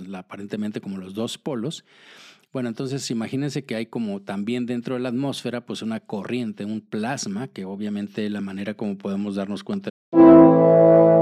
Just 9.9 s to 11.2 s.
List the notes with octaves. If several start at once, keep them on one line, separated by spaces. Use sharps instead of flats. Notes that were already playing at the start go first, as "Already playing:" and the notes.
A2 E3 C4 E4